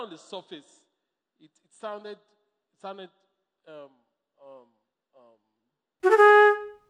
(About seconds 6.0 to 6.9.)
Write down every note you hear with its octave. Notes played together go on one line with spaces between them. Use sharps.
F#4
A4
G#4